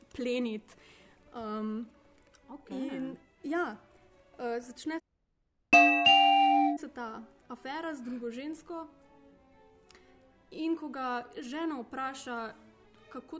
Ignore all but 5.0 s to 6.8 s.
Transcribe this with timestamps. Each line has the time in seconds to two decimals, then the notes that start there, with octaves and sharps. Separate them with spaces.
5.73 D4 F5 E7
6.06 G5 F7